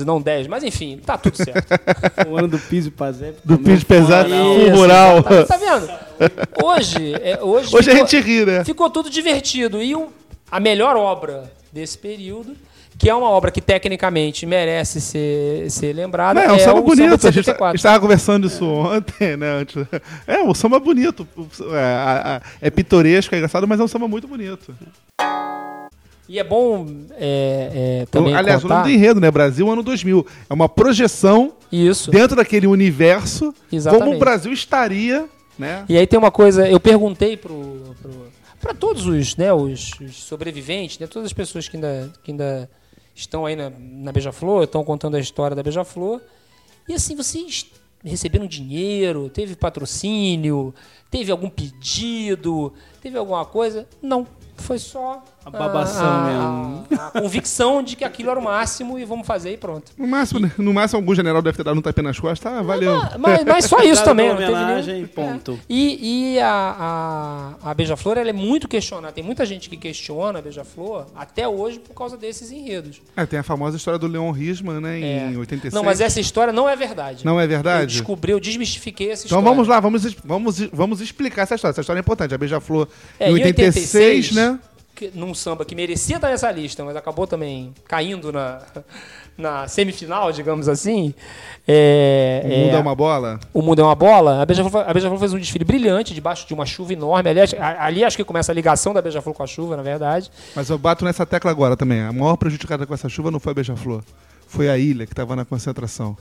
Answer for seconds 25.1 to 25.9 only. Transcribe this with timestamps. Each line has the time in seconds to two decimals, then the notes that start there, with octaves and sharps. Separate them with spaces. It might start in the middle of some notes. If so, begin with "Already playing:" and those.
25.19 D3 F#3 G#4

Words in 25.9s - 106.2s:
E é bom é, é, também Aliás, o contar... nome do enredo, né? Brasil ano 2000. É uma projeção Isso. dentro daquele universo Exatamente. como o Brasil estaria, né? E aí tem uma coisa, eu perguntei pro, pro, para todos os, né, os, os sobreviventes, né, todas as pessoas que ainda, que ainda estão aí na, na Beija-Flor, estão contando a história da Beija-Flor. E assim, vocês receberam dinheiro, teve patrocínio, teve algum pedido, teve alguma coisa? Não. Foi só A babação mesmo. a, convicção de que aquilo era o máximo e vamos fazer e pronto. No máximo, né? no máximo, algum general deve ter dado um tapinha nas costas. Ah, valeu. Mas, mas só isso também. Não teve nenhum- ponto. É. E, e a, a, a Beija-Flor ela é muito questionada. Tem muita gente que questiona a Beija-Flor até hoje por causa desses enredos. É, tem a famosa história do Leon Risman, né? Em É. 86. Não, mas essa história não é verdade. Não é Eu verdade? descobri, eu desmistifiquei essa Então história. vamos lá, vamos, vamos, vamos explicar essa história. Essa história é importante. A Beija-Flor É, em em 86, 86, né? Que- num samba que merecia estar nessa lista, mas acabou também caindo na, na semifinal, digamos assim. É, O mundo é, é uma bola. O Mundo é uma Bola, a Beija-Flor a Beija-Flor fez um desfile brilhante debaixo de uma chuva enorme. Aliás, ali acho que começa a ligação da Beija-Flor com a chuva, na verdade. Mas eu bato nessa tecla agora também. A maior prejudicada com essa chuva não foi a Beija-Flor. Foi a ilha que estava na concentração.